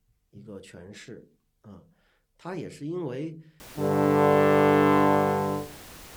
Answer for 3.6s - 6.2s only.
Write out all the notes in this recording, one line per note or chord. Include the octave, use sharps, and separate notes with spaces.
G2 D3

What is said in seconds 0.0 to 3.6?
一个诠释啊。他也是因为